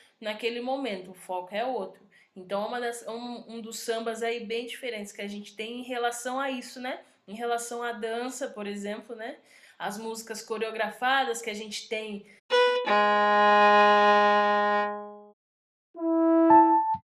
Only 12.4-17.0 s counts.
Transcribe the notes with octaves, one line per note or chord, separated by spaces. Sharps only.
B4
G#3
E4
A5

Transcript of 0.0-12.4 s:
naquele momento, o foco é outro. Então, é uma das, um, um dos sambas aí bem diferentes que a gente tem em relação a isso, né? Em relação à dança, por exemplo, né? As músicas coreografadas que a gente tem